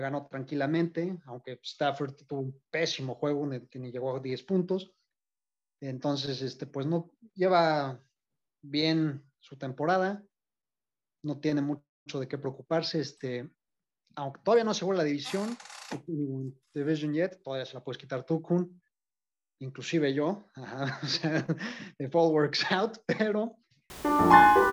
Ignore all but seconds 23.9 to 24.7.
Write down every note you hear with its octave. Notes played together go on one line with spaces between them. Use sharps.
D4
A#1
G#5 C6 F#6 A6
G4 B4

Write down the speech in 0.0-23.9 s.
ganó tranquilamente, aunque Stafford tuvo un pésimo juego que ni llegó a 10 puntos. Entonces, este, pues no lleva bien su temporada. No tiene mucho de qué preocuparse. Este, aunque todavía no asegura la división, Division yet, todavía se la puedes quitar tú. Inclusive yo, o sea, if all works out, pero